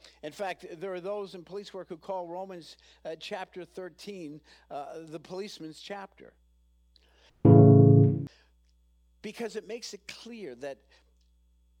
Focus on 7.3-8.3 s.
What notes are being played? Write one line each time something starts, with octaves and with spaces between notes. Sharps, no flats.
A2 C#3 E3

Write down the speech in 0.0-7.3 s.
In fact, there are those in police work who call Romans uh, chapter 13 uh, the policeman's chapter.